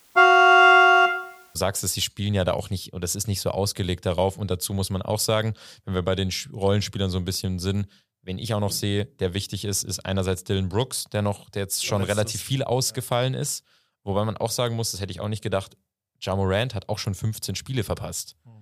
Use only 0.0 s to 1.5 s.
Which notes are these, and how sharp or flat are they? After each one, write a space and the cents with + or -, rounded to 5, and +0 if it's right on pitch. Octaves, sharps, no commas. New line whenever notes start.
F#4 +0 F5 +0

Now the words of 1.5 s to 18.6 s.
sagst es, sie spielen ja da auch nicht, und es ist nicht so ausgelegt darauf. Und dazu muss man auch sagen, wenn wir bei den Rollenspielern so ein bisschen sind, wen ich auch noch sehe, der wichtig ist, ist einerseits Dylan Brooks, der noch, der jetzt schon letztes- relativ viel ausgefallen ist. Wobei man auch sagen muss, das hätte ich auch nicht gedacht, Ja Morant hat auch schon 15 Spiele verpasst.